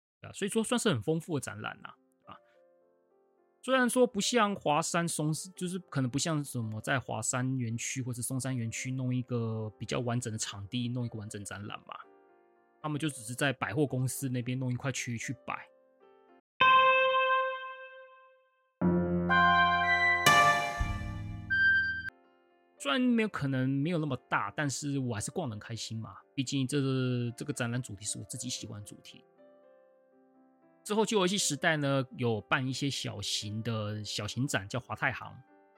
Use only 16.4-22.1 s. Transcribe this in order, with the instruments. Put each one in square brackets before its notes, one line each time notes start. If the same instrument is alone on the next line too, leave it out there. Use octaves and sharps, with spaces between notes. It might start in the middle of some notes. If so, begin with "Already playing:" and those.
[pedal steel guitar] C5
[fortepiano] F2
[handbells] F5 C6 F#6 [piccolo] G5
[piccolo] B6
[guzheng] D5 [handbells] F5 G#5 [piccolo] A5
[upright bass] E2 G#2
[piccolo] G6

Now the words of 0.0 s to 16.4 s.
啊，所以说算是很丰富的展览呐啊。虽然说不像华山松，就是可能不像什么在华山园区或者松山园区弄一个比较完整的场地，弄一个完整展览嘛。他们就只是在百货公司那边弄一块区域去摆。